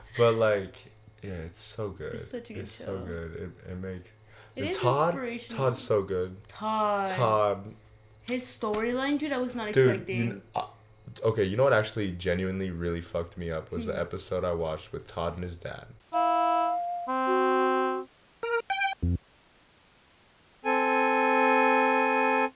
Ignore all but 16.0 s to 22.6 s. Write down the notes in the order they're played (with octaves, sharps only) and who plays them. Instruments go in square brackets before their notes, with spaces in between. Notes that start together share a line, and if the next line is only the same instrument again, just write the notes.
[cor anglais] E4 [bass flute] F5
[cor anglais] C4
[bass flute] F#4
[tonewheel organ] A#4
G5
F2
[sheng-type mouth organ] C4 A4 G#5